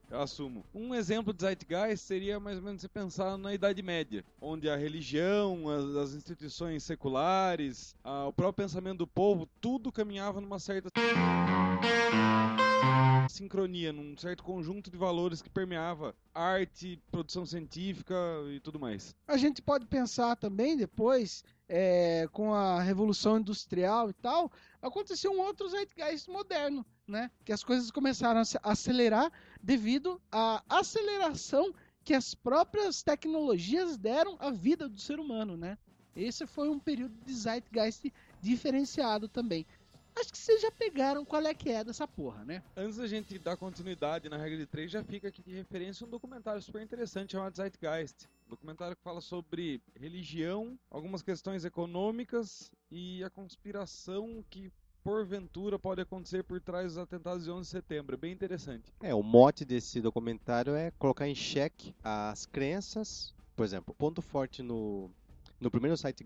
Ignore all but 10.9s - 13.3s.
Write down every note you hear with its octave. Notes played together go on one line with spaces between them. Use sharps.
A#3
F2
F#2
A#3
A2
C5
C3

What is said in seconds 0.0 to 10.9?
Eu assumo. Um exemplo de Zeitgeist seria mais ou menos você pensar na Idade Média, onde a religião, as, as instituições seculares, a- o próprio pensamento do povo, tudo caminhava numa certa